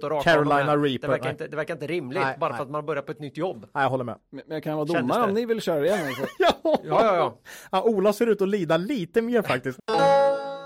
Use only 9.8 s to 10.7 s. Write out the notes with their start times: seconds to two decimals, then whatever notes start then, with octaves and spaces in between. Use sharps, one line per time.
9.88 A3
9.94 E3
9.99 C#4